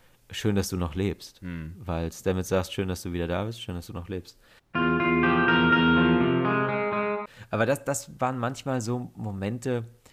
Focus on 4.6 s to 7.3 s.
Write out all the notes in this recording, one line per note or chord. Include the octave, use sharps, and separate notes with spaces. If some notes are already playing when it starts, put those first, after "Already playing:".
E2 F4
E2 F4
F3 G4
E2 A#4
E2 A#4
F3
C3
G#3
G#3
G#3